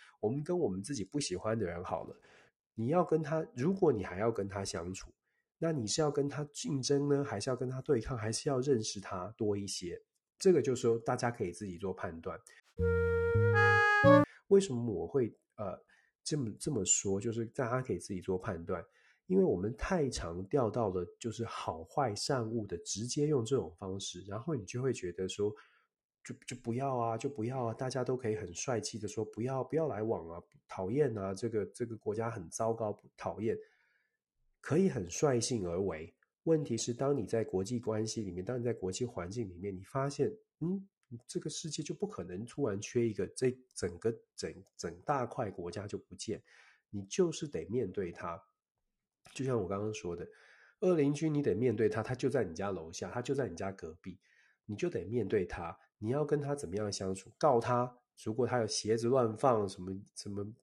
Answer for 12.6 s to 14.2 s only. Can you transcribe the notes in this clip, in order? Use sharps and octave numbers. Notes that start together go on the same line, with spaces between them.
F2 A#4
G#2
G#4
A#2 F3 D4 C#5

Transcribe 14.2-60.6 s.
为什么我会呃这么这么说？就是大家可以自己做判断。因为我们太常掉到了就是好坏善恶的直接用这种方式，然后你就会觉得说，就就不要啊，就不要啊，大家都可以很帅气的说不要不要来往啊，讨厌啊，这个这个国家很糟糕，讨厌，可以很率性而为。问题是，当你在国际关系里面，当你在国际环境里面，你发现，嗯，这个世界就不可能突然缺一个，这整个整整大块国家就不见，你就是得面对它。就像我刚刚说的，恶邻居你得面对他，他就在你家楼下，他就在你家隔壁，你就得面对他。你要跟他怎么样相处？告他，如果他有鞋子乱放，什么什么